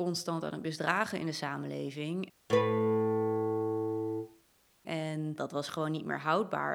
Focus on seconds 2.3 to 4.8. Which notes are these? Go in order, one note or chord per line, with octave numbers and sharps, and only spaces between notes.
A2 B4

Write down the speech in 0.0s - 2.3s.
constant aan het misdragen in de samenleving.